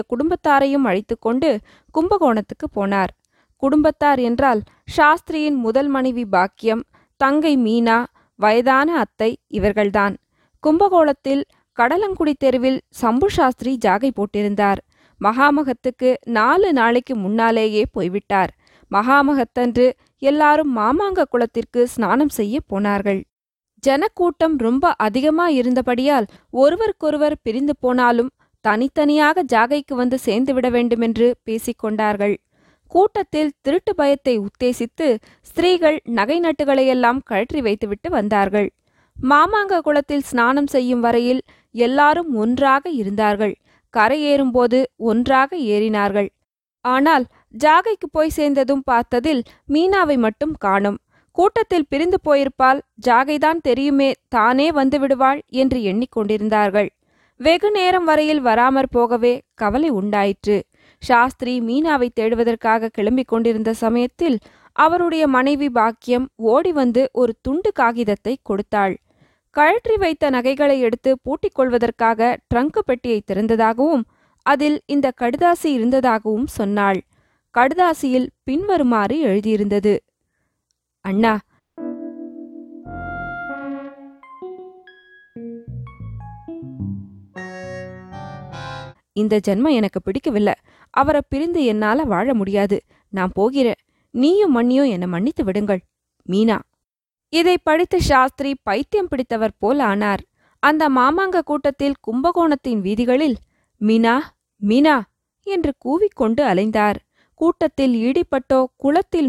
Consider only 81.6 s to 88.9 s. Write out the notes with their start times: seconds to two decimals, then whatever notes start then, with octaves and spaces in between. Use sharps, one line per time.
81.78 B3 D4 E4
82.85 F1 F5
83.49 C#4
84.23 C6
84.42 F#4
84.58 F#4
84.87 G#6
85.36 A#3
85.68 B1
85.87 C#6
86.00 A1
86.20 G#5
86.48 E4
86.62 C3
86.80 G2
87.36 F#3 C#5 A#6
87.63 F#2 B2
88.12 A1 G2 C#3 D4 G5
88.51 G#1 C#3 E3 F3 C4